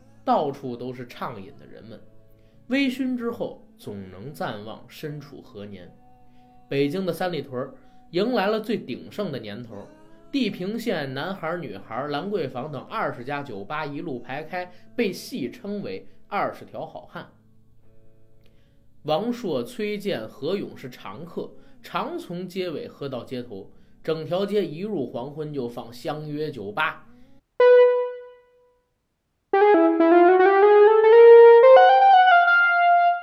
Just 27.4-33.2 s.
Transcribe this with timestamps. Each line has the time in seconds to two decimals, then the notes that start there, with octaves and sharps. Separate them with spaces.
27.60 B4
29.53 G4
29.61 G#4
29.74 E4
30.00 E4
30.12 F4
30.28 F#4
30.39 F#4
30.46 G4
30.62 G#4
30.87 A4
31.03 A4
31.12 A#4
31.63 C5
31.77 F#5
31.89 G5
32.01 G5
32.13 F#5
32.27 F#5
32.31 F5
32.47 F5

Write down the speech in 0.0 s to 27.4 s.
到处都是畅饮的人们。微醺之后，总能暂忘身处何年。北京的三里屯迎来了最鼎盛的年头。地平线男孩、女孩、兰桂坊等二十家酒吧一路排开，被戏称为“二十条好汉”。王朔、崔健、何勇是常客，常从街尾喝到街头。整条街一入黄昏就放《相约酒吧》，